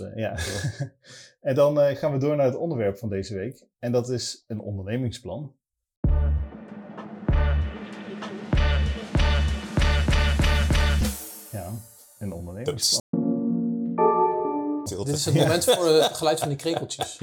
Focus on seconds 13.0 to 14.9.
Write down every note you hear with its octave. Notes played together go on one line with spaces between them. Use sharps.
F3 A#3 C#4
F#4 G#4 A4 D#5 A5 D6
D4